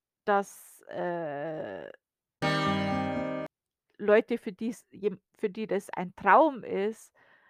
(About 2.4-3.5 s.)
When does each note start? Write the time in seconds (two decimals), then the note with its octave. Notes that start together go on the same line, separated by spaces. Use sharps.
2.42 D#3 G3 C4
2.66 G2
2.91 C4
3.16 C4